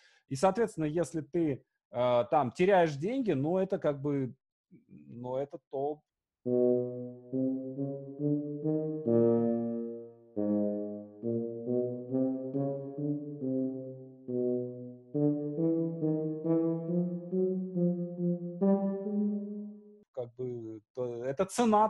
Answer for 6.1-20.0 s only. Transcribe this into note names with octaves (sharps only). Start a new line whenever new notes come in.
B2
C3
C#3
D3
D#3
A#2
G#2
A#2
B2
C3
C#3
D3
C3
B2
D3
E3
D#3
E3
F3
F#3
F3
F3
G3
G#3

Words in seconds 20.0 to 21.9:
как бы, то, это цена,